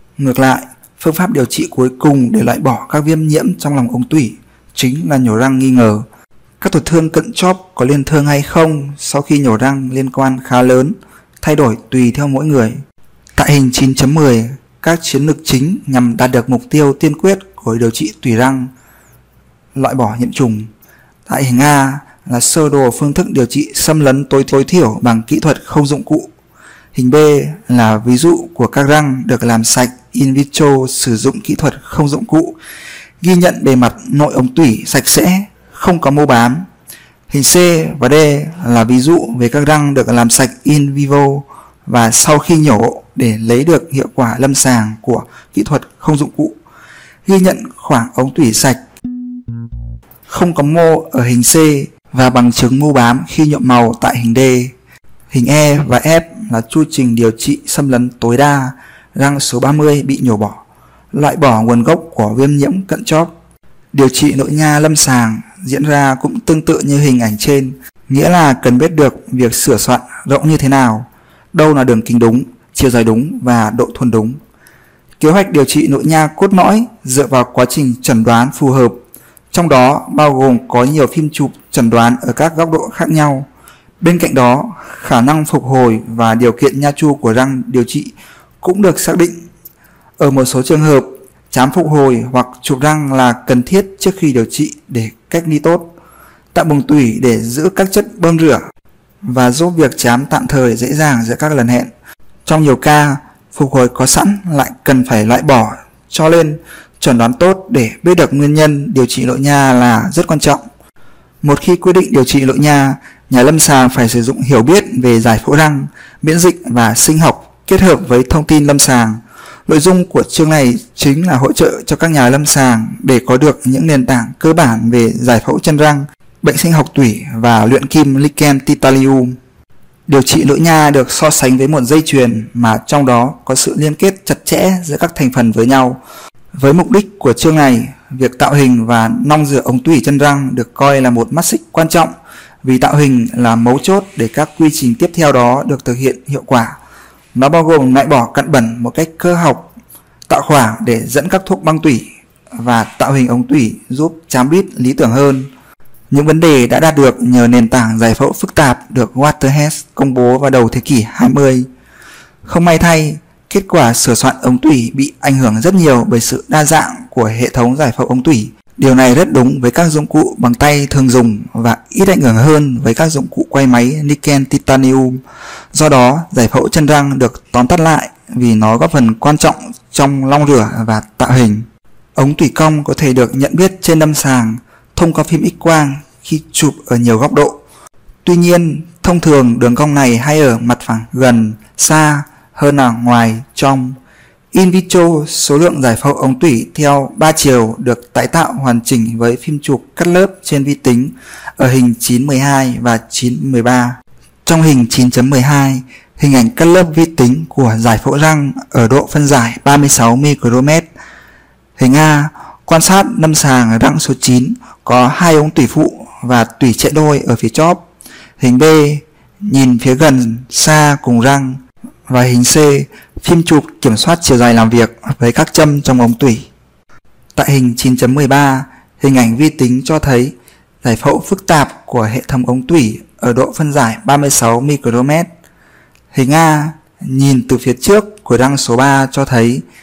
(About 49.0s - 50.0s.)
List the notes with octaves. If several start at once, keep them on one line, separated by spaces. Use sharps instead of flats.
B3
A#2
A#1